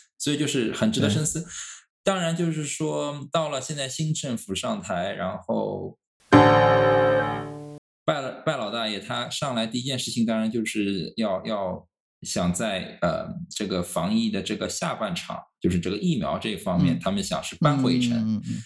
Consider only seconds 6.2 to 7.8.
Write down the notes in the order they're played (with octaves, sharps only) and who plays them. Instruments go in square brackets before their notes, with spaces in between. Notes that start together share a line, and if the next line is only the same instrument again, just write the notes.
[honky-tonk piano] A1 [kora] D3 [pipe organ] C5